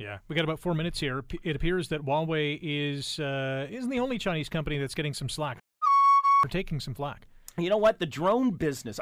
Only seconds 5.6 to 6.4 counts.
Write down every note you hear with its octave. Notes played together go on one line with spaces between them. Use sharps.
D#6
C#6
C#6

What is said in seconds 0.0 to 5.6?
Yeah, we got about four minutes here. It appears that Huawei is uh, isn't the only Chinese company that's getting some slack